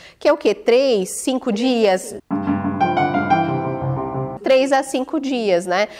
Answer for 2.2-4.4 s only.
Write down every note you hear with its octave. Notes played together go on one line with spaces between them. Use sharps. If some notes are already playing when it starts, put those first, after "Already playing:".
G2
G2
G2
F3 G5
D3 F#5
G2 F5
E3 G5
C3
C3
C2
C3
C3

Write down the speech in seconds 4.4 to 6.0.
Três a cinco dias, né?